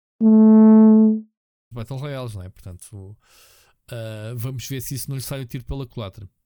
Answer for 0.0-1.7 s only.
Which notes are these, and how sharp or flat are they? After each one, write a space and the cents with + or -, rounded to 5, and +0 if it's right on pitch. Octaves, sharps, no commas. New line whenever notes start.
A3 -15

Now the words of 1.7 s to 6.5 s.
Battle Royales, não é? Portanto, uh, vamos ver se isso não lhe sai o tiro pela culatra.